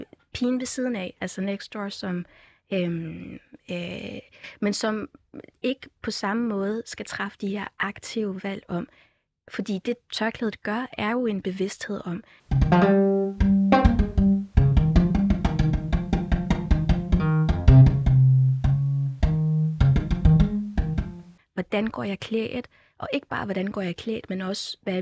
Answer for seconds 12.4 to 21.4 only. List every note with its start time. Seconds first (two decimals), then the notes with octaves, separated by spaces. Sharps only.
12.51 C#3
12.61 D#3
12.72 F3
12.81 G3
13.40 G3
13.72 C4
13.85 A#3
13.99 G#3
14.17 G3
14.57 C#3
14.77 D#3
14.96 F3
15.15 G3
15.30 F3
15.45 D#3
15.59 D#3
15.73 D#3
15.93 F3
16.13 F3
16.32 F3
16.50 F3
16.71 D#3
16.89 F3
17.12 F3
17.20 D#3
17.49 F2
17.68 C3
17.86 C#3
18.06 C3
18.64 C#3
19.23 D#3
19.80 C#3
19.96 D#3
20.11 F3
20.25 D#3
20.40 G#3
20.78 D#3
20.98 F3